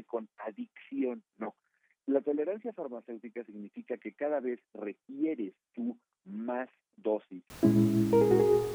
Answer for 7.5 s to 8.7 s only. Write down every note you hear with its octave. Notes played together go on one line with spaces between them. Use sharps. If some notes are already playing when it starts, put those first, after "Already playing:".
A#2 G#3 C#4 E4
A#4
G#4
F#4
G#4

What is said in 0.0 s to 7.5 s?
con adicción. La tolerancia farmacéutica significa que cada vez requieres tú más dosis